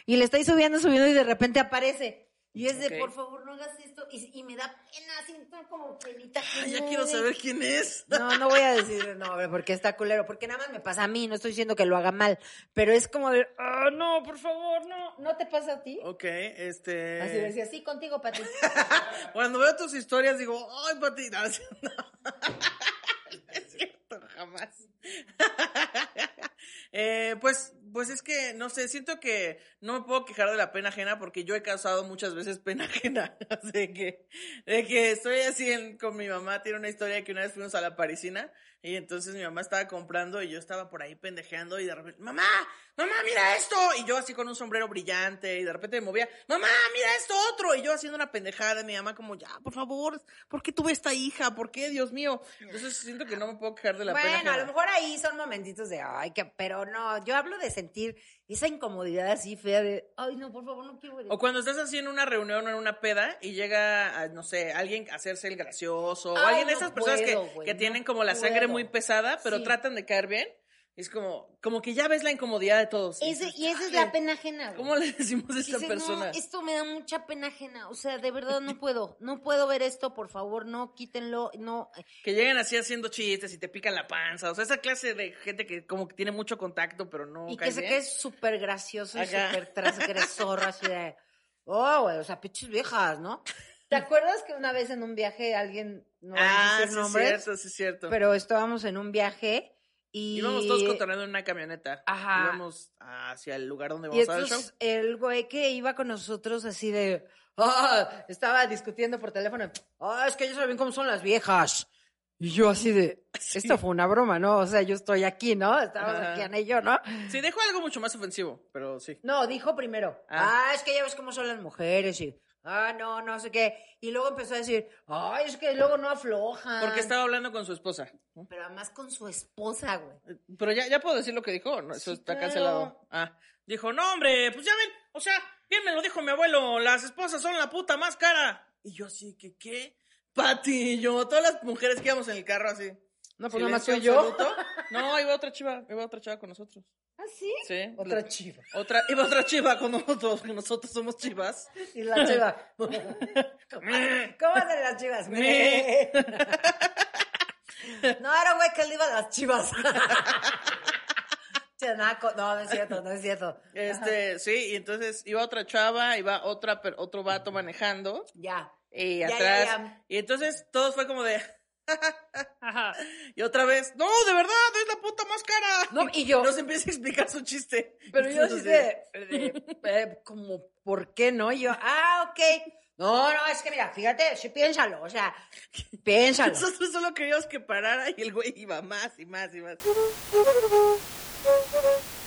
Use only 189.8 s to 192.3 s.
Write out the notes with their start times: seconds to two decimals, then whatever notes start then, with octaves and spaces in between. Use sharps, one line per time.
189.85 G#4
189.95 A4
190.33 G#4
190.45 C#5
190.54 B4
190.61 A4
190.70 G#4
191.45 C#5
191.73 D5
191.82 C#5